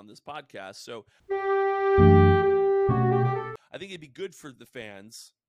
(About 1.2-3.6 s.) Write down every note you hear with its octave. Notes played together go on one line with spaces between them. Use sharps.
G4
F#2 E3 A3 D4
G4
B2 A3 C#4 F#4
G4
G4
A4